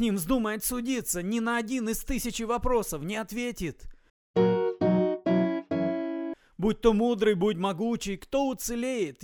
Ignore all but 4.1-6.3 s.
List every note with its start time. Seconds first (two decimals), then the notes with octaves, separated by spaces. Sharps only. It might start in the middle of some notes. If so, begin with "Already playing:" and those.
4.36 A#2 F#3 F#4 A#4
4.81 E2 B2 F#3 D#4 F#4
5.26 E2 B2 F#3 C#4 E4
5.71 F#2 E3 C#4 E4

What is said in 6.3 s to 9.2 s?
Будь то мудрый, будь могучий, кто уцелеет,